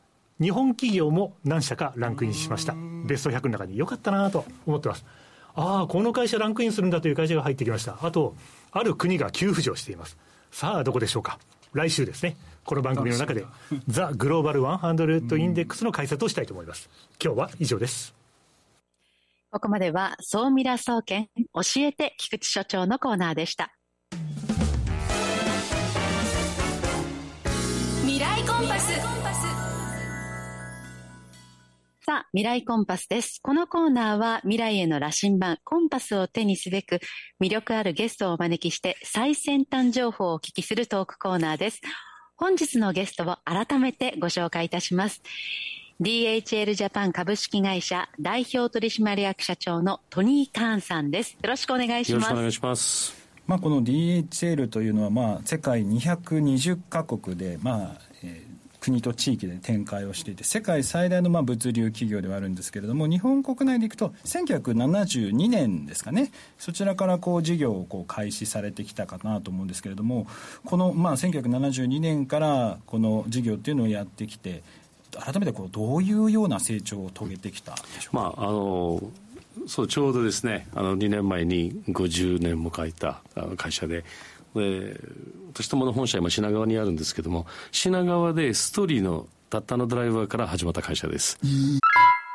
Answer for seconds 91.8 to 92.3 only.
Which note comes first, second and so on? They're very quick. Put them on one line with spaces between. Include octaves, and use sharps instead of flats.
E6 F6 G#6 C7 B5